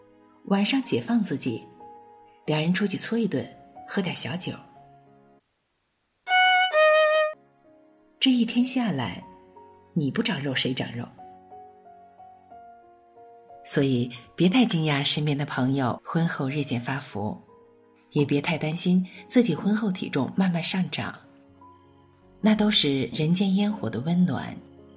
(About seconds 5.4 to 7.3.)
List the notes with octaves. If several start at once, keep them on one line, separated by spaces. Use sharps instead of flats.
F#5
D#5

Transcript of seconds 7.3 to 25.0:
这一天下来，你不长肉谁长肉？所以别太惊讶身边的朋友婚后日渐发福，也别太担心自己婚后体重慢慢上涨。那都是人间烟火的温暖，